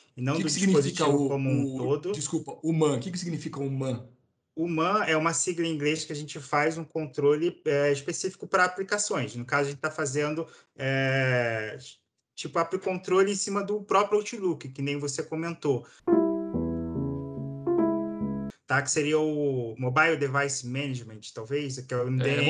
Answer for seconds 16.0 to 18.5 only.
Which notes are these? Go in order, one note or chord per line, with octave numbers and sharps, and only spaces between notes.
F4
G3 E4
E2
C#3
C#3
F4
G#3 E4
C#2